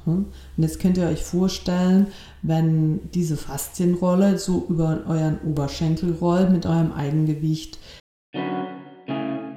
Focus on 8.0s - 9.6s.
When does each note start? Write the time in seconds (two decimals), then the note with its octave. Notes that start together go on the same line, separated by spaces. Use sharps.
8.34 D3 F#3 C#4 F#4 B4
9.08 C#3 E3 A3 C#4 G#4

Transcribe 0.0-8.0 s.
Und jetzt könnt ihr euch vorstellen, wenn diese Faszienrolle so über euren Oberschenkel rollt mit eurem Eigengewicht,